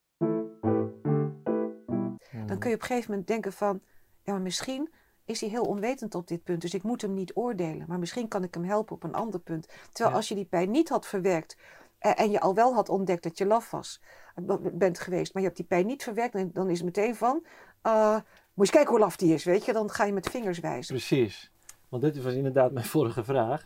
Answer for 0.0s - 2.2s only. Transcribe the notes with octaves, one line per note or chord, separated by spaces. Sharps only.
E3 A3 E4 A4
A2 A3 E4 G4 B4
D3 A3 G4
A3 E4 G4 B4
B2 G3 E4